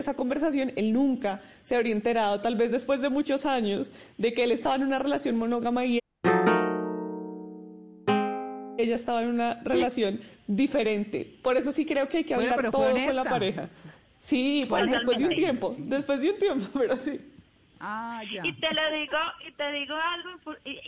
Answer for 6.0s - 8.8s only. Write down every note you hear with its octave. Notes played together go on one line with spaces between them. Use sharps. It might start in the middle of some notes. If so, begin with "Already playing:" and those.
F3 F#3 D#4 A4
A3 D#4 A#4
G#3 C4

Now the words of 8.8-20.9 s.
ella estaba en una relación diferente. Por eso sí creo que hay que Bueno, hablar fue todo con la pareja. Sí, pues Totalmente. después de un tiempo, después de un tiempo, pero sí. Ah, ya. Y te lo digo, y te digo algo